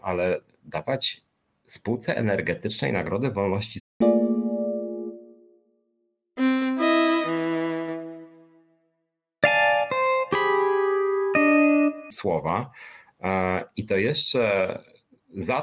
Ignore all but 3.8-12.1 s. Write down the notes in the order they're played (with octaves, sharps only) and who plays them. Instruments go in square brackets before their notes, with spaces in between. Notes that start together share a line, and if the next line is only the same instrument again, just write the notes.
[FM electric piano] A3 A#3 F4 G#4 D5
[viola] C4
E4 D#5
E3
[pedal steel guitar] D5 F5 G#5 A5
C5
G4 G#4 B5
D4 D#5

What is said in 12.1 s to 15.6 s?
słowa i to jeszcze za